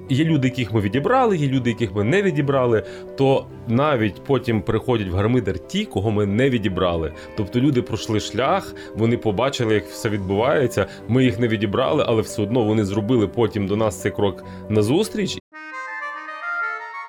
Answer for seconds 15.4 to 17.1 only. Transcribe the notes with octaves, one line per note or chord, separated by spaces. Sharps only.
D#4
C5
A5
D5
D#4
D#5
F5
A4
A#5
C#6